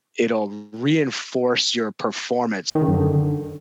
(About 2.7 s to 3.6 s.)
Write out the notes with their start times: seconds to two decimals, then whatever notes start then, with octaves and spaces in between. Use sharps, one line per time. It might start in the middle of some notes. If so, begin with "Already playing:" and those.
2.75 D#3
2.81 C#3
2.88 F#2
2.94 D3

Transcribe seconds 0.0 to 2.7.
it'll reinforce your performance.